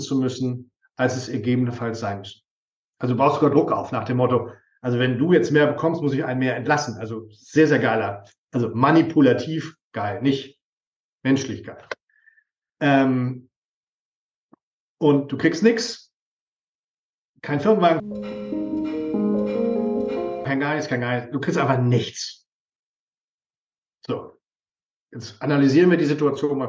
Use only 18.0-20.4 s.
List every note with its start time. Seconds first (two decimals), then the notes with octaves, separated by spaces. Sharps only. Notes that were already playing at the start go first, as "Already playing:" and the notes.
Already playing: G#3
18.11 C5
18.31 G#3
18.52 D#4
18.73 D#4
18.93 A#4
19.14 G#3
19.34 C5
19.54 A#3
19.76 G#4
19.96 C4
20.16 F4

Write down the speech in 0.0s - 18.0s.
zu müssen, als es gegebenenfalls sein muss. Also baust sogar Druck auf nach dem Motto, also wenn du jetzt mehr bekommst, muss ich einen mehr entlassen. Also sehr, sehr geiler. Also manipulativ geil, nicht menschlich geil. Ähm, und du kriegst nichts. Kein Firmenwagen,